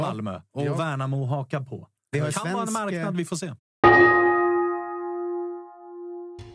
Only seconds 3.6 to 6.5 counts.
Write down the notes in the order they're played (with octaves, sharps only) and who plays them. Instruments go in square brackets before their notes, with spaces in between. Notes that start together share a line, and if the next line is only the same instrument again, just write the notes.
[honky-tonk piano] F4 G#5 D#6 A#6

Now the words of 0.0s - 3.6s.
Malmö och ja. Värnamo hakar på. Vi har det kan svensk, vara en marknad, vi får se.